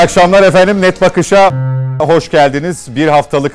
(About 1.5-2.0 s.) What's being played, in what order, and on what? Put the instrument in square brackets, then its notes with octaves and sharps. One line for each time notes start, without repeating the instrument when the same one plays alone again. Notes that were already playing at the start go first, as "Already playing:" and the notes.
Already playing: [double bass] C3